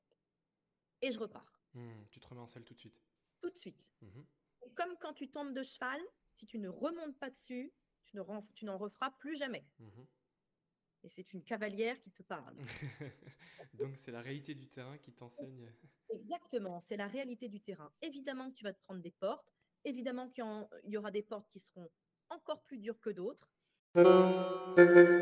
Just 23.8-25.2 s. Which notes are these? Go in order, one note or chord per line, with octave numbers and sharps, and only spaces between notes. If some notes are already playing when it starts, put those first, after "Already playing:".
F3
F#3
F3
F3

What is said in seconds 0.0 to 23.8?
et je repars. Mmh, tu te remets en selle tout de suite. Tout de suite. Mmh comme quand tu tombes de cheval, si tu ne remontes pas dessus, tu, n'en referas plus jamais. Mmh et c'est une cavalière qui te parle. Donc c'est la réalité du terrain qui t'enseigne. Exactement, c'est la réalité du terrain. Évidemment que tu vas te prendre des portes, Évidemment qu'il y, aura des portes qui seront encore plus dures que d'autres.